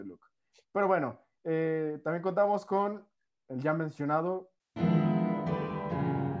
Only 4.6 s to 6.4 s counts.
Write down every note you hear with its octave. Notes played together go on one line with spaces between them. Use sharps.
D#3 F3 G#3 B3 D4 E4
D2 D3 G3 A3 B4 D5
G2 A#2 C#3 F#3 G3